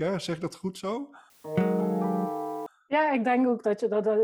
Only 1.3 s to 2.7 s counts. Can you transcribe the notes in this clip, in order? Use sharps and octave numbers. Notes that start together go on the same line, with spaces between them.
D#3
F#3 G#3
A4 F5 G#5
G4 B4